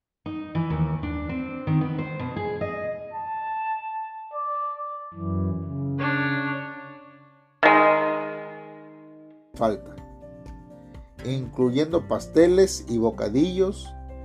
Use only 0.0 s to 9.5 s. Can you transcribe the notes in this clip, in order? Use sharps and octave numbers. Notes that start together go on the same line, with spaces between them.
D#4
E3
D#2
D4
C4
D#3
B3
C5
B2
G#4
D#5
A5
D5
F#2 E3
C#3
D4 C#5
D#3 G#3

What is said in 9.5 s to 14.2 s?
falta, incluyendo pasteles y bocadillos,